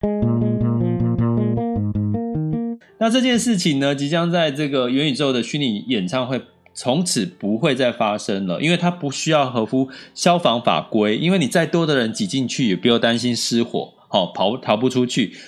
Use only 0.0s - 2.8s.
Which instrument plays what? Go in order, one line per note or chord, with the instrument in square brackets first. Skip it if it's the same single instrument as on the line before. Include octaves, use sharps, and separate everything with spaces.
[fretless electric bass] G#3
A#2
G#3
A#2
F3
A#2
A#2
G#3
A#3
G#2
G#2
A#3
D#3
A#3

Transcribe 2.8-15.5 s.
那这件事情呢，即将在这个元宇宙的虚拟演唱会。从此不会再发生了，因为它不需要合乎消防法规，因为你再多的人挤进去也不用担心失火，好跑逃不出去。